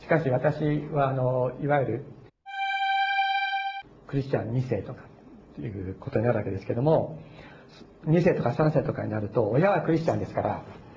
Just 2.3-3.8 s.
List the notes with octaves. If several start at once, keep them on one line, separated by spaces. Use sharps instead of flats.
G5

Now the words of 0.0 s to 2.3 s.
しかし私は、あの、いわゆる